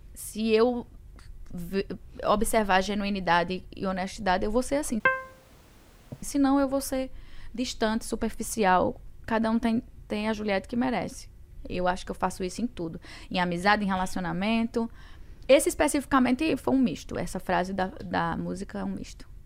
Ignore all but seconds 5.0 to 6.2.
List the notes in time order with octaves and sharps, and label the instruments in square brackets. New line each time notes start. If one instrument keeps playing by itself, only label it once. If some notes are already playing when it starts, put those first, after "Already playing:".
[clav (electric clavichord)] C5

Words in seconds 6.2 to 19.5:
Se não, eu vou ser distante, superficial. Cada um tem, tem a Juliette que merece. Eu acho que eu faço isso em tudo. Em amizade, em relacionamento. Esse especificamente foi um misto. Essa frase da, da música é um misto.